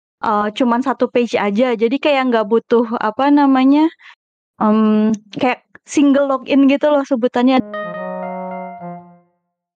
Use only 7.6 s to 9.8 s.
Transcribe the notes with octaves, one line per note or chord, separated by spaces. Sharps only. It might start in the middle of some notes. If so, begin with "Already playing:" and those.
Already playing: G#3
D#5
F3
F#3 D#5
F5
F5
F3 F5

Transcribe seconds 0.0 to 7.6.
uh, cuman satu page aja. Jadi kayak nggak butuh apa namanya um, kayak single login gitu loh sebutannya.